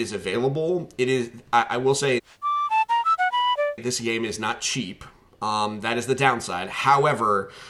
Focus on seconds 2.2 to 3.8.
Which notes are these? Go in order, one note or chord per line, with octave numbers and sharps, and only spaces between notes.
D6
A5
A#5
E6
F#5
B5
D5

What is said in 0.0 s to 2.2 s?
is available. It is. I, I will say